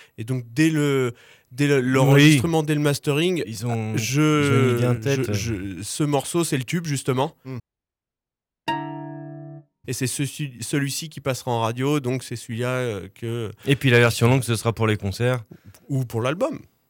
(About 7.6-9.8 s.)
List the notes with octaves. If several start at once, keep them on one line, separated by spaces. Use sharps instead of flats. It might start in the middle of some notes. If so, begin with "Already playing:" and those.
D3 E4 A#5